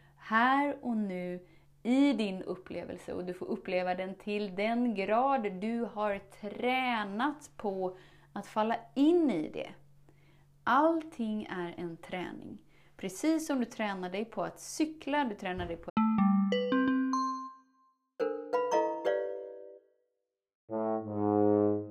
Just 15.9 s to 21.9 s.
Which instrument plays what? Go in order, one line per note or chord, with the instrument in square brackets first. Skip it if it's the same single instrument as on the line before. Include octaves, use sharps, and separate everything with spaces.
[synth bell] A3
G3
B4
C4
C4
C6
[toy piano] D4 A4 A#4 C5
B4 F5 B5
E4 A4 D#5 F5 A#5 C#6
G4 B4 C#5 D5 F5
[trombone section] A2
G#2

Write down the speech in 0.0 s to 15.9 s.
här och nu i din upplevelse och du får uppleva den till den grad du har tränat på att falla in i det. Allting är en träning. Precis som du tränar dig på att cykla, du tränar dig på